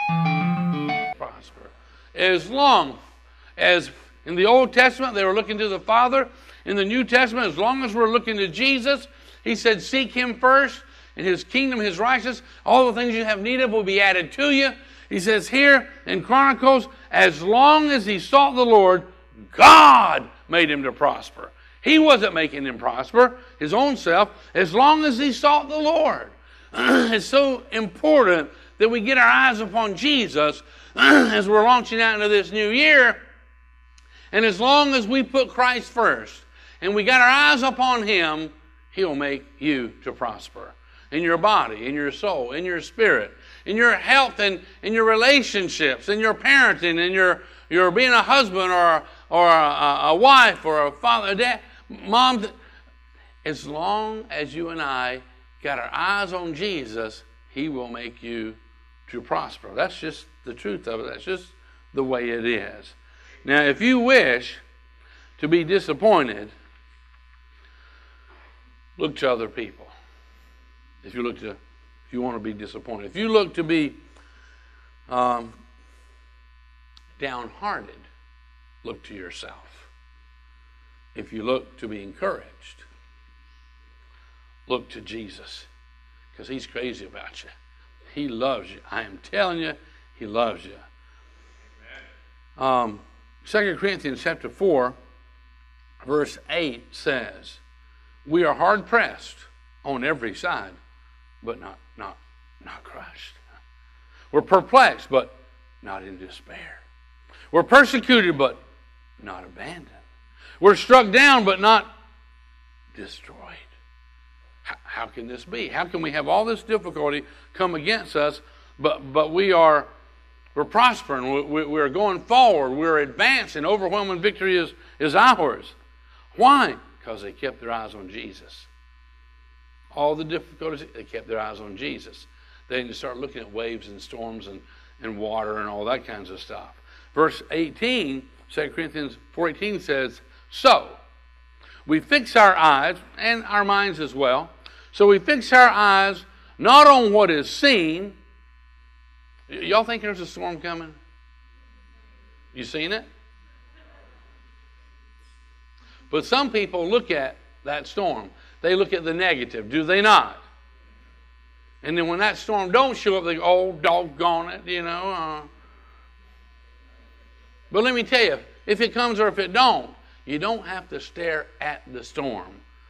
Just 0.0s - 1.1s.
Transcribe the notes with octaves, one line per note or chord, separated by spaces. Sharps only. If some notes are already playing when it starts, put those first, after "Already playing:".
Already playing: G#5
E3
D3 G5
F3
F3
D3
A3 F#5